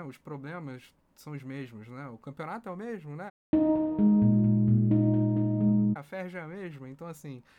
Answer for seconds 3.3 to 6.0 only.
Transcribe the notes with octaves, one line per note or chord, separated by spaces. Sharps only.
D#4
D#4
G#3
A#2
A#2
A#2
D#4
D#4
D#4
G#3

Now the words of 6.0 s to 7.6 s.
A Ferja é a mesma, então assim,